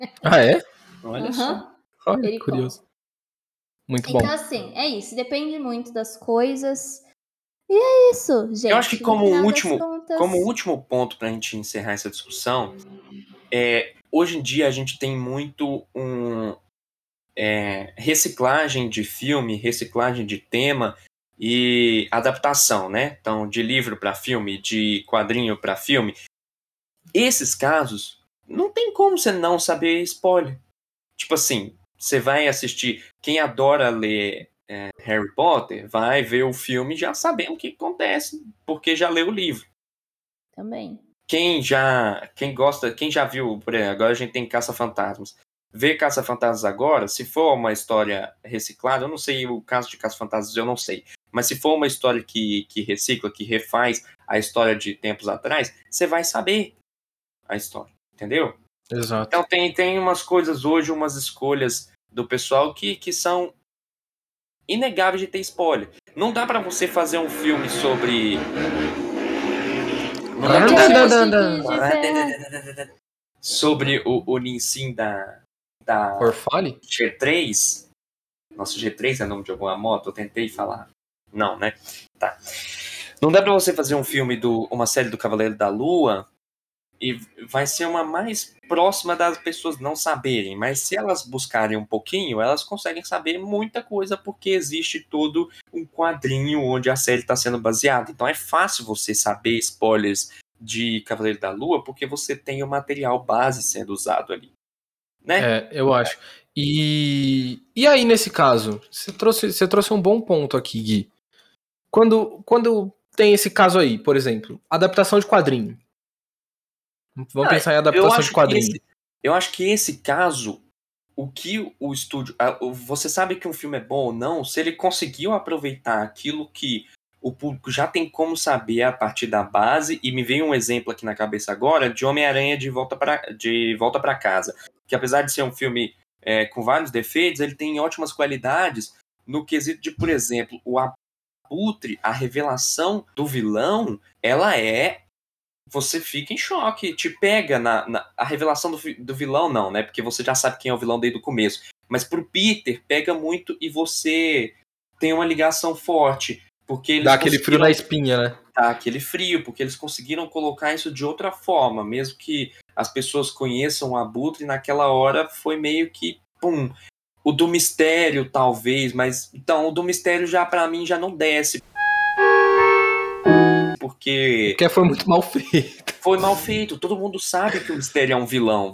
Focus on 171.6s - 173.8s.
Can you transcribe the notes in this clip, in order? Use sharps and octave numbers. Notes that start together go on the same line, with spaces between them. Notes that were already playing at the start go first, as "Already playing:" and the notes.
G#5
G4 A#4 G#5 C#6
A4 A#5
E3 D#4 F#4 F#5 G#5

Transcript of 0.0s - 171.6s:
Ah, é? Olha Aham. só. Olha, Ele curioso. Muito bom. Então, assim, é isso. Depende muito das coisas. E é isso, gente. Eu acho que como último- contas- Como último ponto pra gente encerrar essa discussão, é, hoje em dia a gente tem muito um é, reciclagem de filme, reciclagem de tema e adaptação, né? Então, de livro para filme, de quadrinho para filme. Esses casos, não tem como você não saber spoiler. Tipo assim, você vai assistir. Quem adora ler é, Harry Potter vai ver o filme já sabendo o que acontece, porque já leu o livro Também. quem já quem gosta, quem já viu, por exemplo, agora a gente tem Caça Fantasmas. Ver Caça Fantasmas agora, se for uma história reciclada, eu não sei o caso de Caça Fantasmas, eu não sei. Mas se for uma história que, que recicla, que refaz a história de tempos atrás, você vai saber a história, entendeu? Exato. Então tem, tem umas coisas hoje, umas escolhas do pessoal que, que são inegáveis de ter spoiler. Não dá pra você fazer um filme sobre. Não dá pra você sobre o, o Ninsin da, da Orfale? G3. Nossa, G3 é nome de alguma moto? Eu tentei falar. Não, né? Tá. Não dá pra você fazer um filme do. uma série do Cavaleiro da Lua e vai ser uma mais próxima das pessoas não saberem, mas se elas buscarem um pouquinho, elas conseguem saber muita coisa porque existe todo um quadrinho onde a série está sendo baseada. Então é fácil você saber spoilers de Cavaleiro da Lua porque você tem o material base sendo usado ali. Né? É, eu acho. E, e aí, nesse caso, você trouxe, você trouxe um bom ponto aqui, Gui. Quando, quando tem esse caso aí, por exemplo, adaptação de quadrinho. Vamos Ah, pensar em adaptação de quadrinho. esse- eu acho que esse caso, o que o estúdio. Você sabe que um filme é bom ou não, se ele conseguiu aproveitar aquilo que o público já tem como saber a partir da base, e me veio um exemplo aqui na cabeça agora de Homem-Aranha de Volta para de Volta pra Casa. Que apesar de ser um filme é, com vários defeitos, ele tem ótimas qualidades no quesito de, por exemplo, o Abutre, a revelação do vilão, ela é você fica em choque, te pega na, na- a revelação do, do vilão não, né? Porque você já sabe quem é o vilão desde o começo. Mas pro Peter pega muito e você tem uma ligação forte, porque eles Dá aquele frio na espinha, né? dar aquele frio, porque eles conseguiram colocar isso de outra forma, mesmo que as pessoas conheçam o Abutre naquela hora foi meio que pum. O do mistério, talvez, mas então o do mistério já pra mim já não desce,